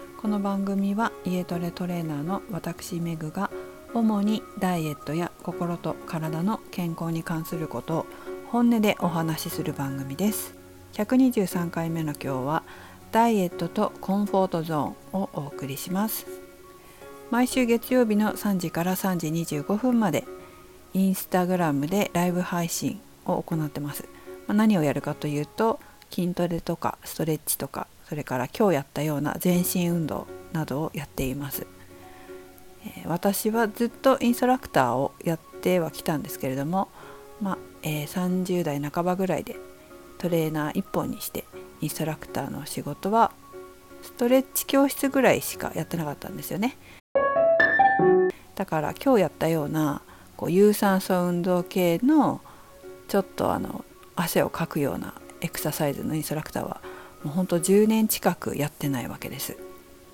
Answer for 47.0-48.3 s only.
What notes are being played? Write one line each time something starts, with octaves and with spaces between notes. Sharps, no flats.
C#5
E5
A6
G5
F#3